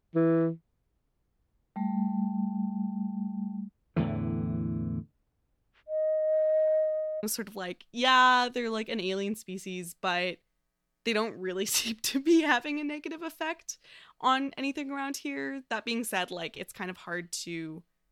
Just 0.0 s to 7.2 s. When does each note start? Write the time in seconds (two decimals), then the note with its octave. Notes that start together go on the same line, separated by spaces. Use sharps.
0.15 E3
1.76 G3 A3
3.96 E2 A2 D3 E3
5.88 D#5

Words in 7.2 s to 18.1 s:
was sort of like, yeah, they're like an alien species, but they don't really seem to be having a negative effect on anything around here. That being said, like it's kind of hard to